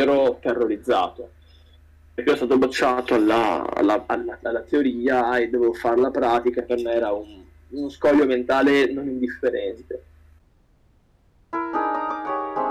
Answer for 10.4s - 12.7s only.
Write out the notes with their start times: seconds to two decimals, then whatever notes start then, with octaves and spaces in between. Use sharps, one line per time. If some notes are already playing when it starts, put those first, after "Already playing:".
11.53 E4 A#4
11.73 D4 D#4 G#4 A#4
11.94 A#5 D#6
12.09 D#4 D6
12.25 G4 C#5 F#5
12.56 G#3 C4 D4 E5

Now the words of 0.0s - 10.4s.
ero terrorizzato, perché ero stato bocciato alla, alla, alla, alla teoria e dovevo fare la pratica, per me era un, uno scoglio mentale non indifferente